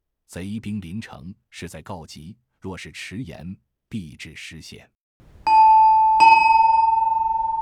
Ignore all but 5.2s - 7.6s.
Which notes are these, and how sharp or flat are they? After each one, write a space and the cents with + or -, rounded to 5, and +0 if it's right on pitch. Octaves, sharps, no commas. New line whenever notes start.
A5 -5
A5 +35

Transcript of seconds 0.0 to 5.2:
：“贼兵临城，是在告急。若是迟延，必致失陷。